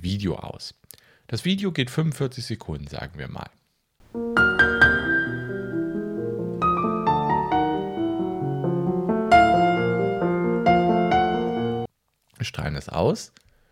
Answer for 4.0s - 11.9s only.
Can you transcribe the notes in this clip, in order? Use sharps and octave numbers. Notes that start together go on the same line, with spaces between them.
A#3
F#3 F6
A#3 G6
C3 G6
E3
B2
G3
E3
G#3
A#2
F3
F3 D#6
D6
A3
D3 A5
F#3 A#5
D#3 F#5
G3
A2
F#3
C#3
F3
F#3
A3
A2 F5
F3
A#2
G3
F3
A#3
F3 F5
A3
F3 F#5
A#3
A#2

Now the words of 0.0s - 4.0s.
Video aus. Das Video geht 45 Sekunden, sagen wir mal.